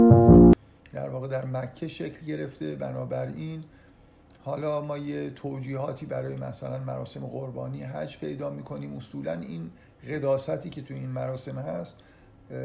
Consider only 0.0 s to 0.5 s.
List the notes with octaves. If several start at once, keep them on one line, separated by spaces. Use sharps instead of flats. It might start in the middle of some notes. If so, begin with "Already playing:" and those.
Already playing: A#3 F4
A#2
A#1